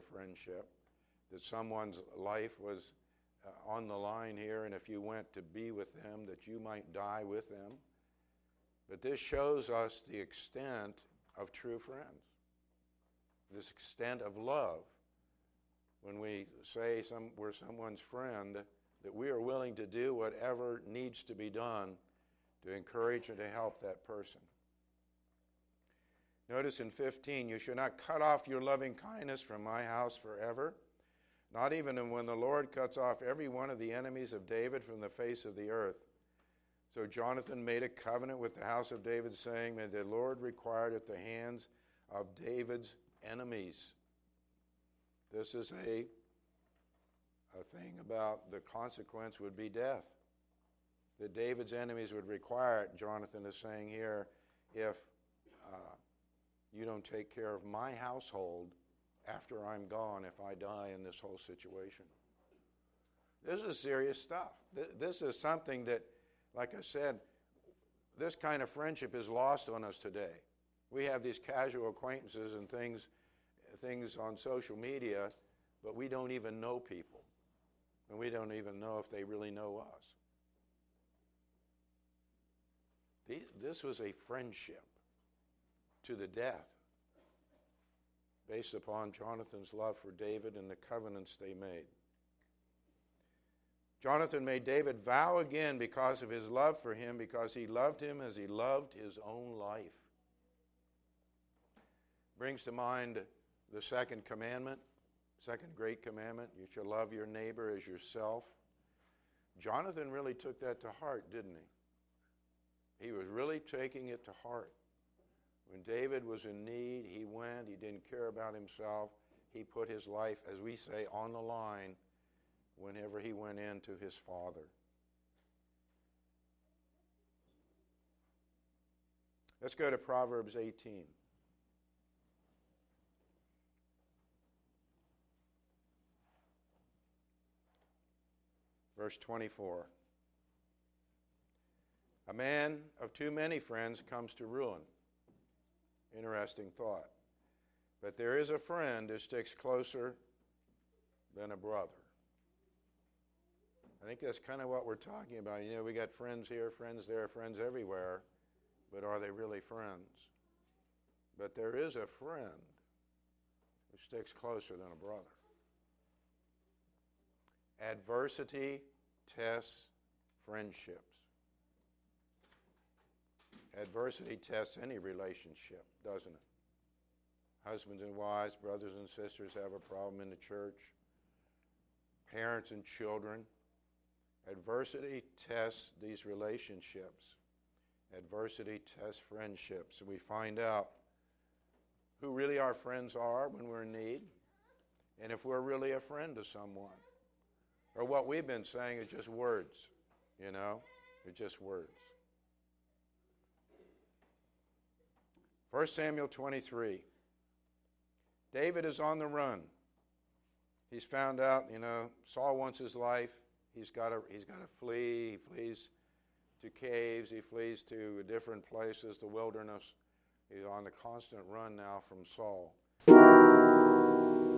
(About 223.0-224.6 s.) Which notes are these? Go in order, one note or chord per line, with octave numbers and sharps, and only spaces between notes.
B3 D#4 E4 F#4 G4 A#4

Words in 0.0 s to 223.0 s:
friendship, that someone's life was uh, on the line here, and if you went to be with them, that you might die with them. But this shows us the extent of true friends this extent of love when we say some, we're someone's friend, that we are willing to do whatever needs to be done to encourage and to help that person. Notice in 15, you shall not cut off your loving kindness from my house forever, not even when the Lord cuts off every one of the enemies of David from the face of the earth. So Jonathan made a covenant with the house of David, saying, May the Lord require at the hands of David's enemies. This is a, a thing about the consequence would be death. That David's enemies would require it, Jonathan is saying here, if uh, you don't take care of my household after I'm gone, if I die in this whole situation. This is serious stuff. This is something that, like I said, this kind of friendship is lost on us today. We have these casual acquaintances and things, things on social media, but we don't even know people. And we don't even know if they really know us. This was a friendship to the death based upon Jonathan's love for David and the covenants they made. Jonathan made David vow again because of his love for him, because he loved him as he loved his own life brings to mind the second commandment, second great commandment you shall love your neighbor as yourself. Jonathan really took that to heart, didn't he? He was really taking it to heart. When David was in need, he went, he didn't care about himself. He put his life, as we say, on the line whenever he went in to his father. Let's go to Proverbs 18. Verse 24. A man of too many friends comes to ruin. Interesting thought. But there is a friend who sticks closer than a brother. I think that's kind of what we're talking about. You know, we got friends here, friends there, friends everywhere, but are they really friends? But there is a friend who sticks closer than a brother. Adversity tests friendships. Adversity tests any relationship, doesn't it? Husbands and wives, brothers and sisters have a problem in the church. Parents and children. Adversity tests these relationships. Adversity tests friendships. And we find out who really our friends are when we're in need and if we're really a friend to someone. Or what we've been saying is just words, you know? They're just words. 1 Samuel 23. David is on the run. He's found out, you know, Saul wants his life. He's got to he's got to flee. He flees to caves. He flees to different places, the wilderness. He's on the constant run now from Saul